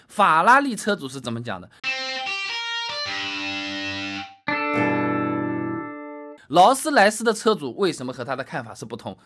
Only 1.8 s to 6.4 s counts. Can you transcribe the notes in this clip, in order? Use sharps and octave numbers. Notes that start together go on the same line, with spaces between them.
C4
G4
A#4
D5
G2
D4 A4
G2 B2 E3